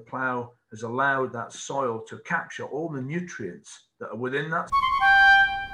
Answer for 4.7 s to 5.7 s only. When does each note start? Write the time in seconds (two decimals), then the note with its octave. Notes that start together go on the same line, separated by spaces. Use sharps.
4.72 C#6
4.82 C6
4.91 C#6
5.01 G5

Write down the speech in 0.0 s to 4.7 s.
plough has allowed that soil to capture all the nutrients that are within that